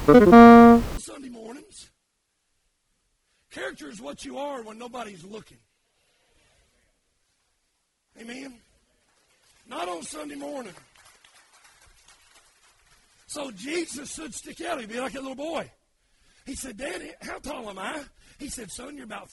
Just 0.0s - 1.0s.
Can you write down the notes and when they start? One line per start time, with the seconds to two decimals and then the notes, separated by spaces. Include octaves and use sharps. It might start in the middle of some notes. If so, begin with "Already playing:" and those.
0.08 D3
0.14 B3
0.20 G#3
0.26 F3
0.32 A#3